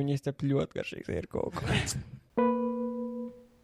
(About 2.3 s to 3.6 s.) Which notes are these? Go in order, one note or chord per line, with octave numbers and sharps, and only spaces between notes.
A#3 B4